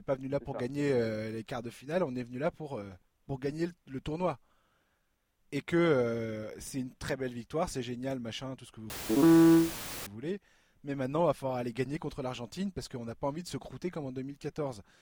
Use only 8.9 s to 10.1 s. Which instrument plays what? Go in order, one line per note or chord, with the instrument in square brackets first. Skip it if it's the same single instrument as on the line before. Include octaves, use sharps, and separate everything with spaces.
[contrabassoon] A2
C#3
E3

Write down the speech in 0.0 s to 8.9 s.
pas venu là pour gagner euh, les quarts de finale, on est venu là pour euh, pour gagner le, tournoi. Et que euh, c'est une très belle victoire, c'est génial, machin, tout ce que vous